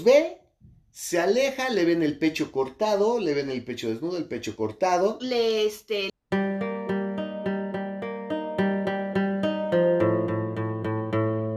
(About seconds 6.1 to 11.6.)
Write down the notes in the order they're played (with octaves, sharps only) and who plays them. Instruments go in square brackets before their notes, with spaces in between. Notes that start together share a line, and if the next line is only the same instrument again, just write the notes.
[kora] G3
A#3
G3
D#4
G3
G3
A#3
D#4
G3
G3
G3
D#4
F3
A2
A2
A2
A2
A2